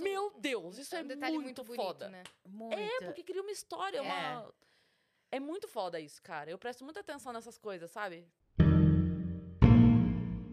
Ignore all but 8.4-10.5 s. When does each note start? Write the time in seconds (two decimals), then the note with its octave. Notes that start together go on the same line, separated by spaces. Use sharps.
8.58 F1 F2 D#3 G3
9.61 A#1 G#2 D#3 A#3